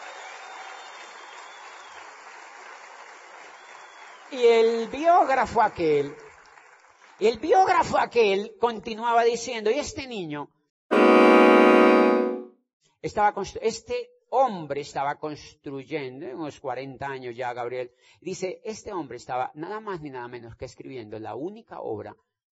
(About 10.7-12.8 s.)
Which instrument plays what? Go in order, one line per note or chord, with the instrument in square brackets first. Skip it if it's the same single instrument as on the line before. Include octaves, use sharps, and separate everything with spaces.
[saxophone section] G#3 A#3 B3 C#4 D#4 F#4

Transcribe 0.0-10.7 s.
Y el biógrafo aquel, el biógrafo aquel continuaba diciendo, y este niño